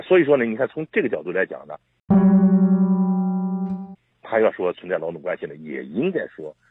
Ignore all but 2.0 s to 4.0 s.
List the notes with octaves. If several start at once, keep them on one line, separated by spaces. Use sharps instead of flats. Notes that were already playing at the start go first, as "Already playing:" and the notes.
F#3 G3